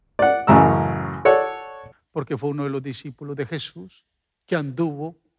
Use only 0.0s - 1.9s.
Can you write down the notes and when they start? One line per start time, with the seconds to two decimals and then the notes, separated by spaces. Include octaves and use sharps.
0.19 D5 F#5
0.47 A1 F#2 C#3 A#5 E6
1.25 A4 C#5 D5 F#5